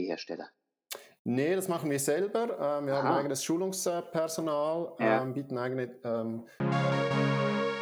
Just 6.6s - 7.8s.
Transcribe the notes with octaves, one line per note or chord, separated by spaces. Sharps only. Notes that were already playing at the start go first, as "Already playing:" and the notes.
Already playing: C#3 F3 G#3
C#5 F5
A#4 C#5
C#3 G#3 A#4 C#5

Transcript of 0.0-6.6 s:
Hersteller? Nee, das machen wir selber. Ähm, wir Aha. haben eigenes Schulungspersonal, ja. ähm, bieten eigene ähm,